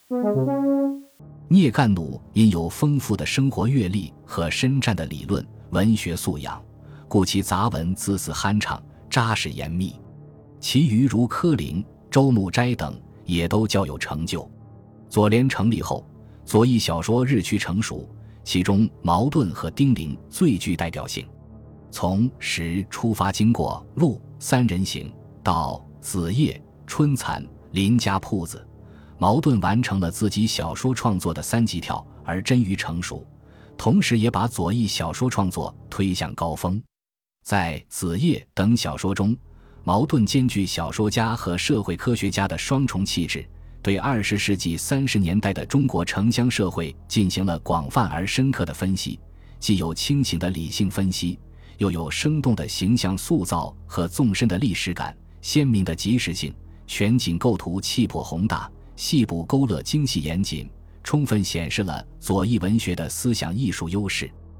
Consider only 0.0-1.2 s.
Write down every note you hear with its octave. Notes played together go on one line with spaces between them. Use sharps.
B3
G#3
C3
C#4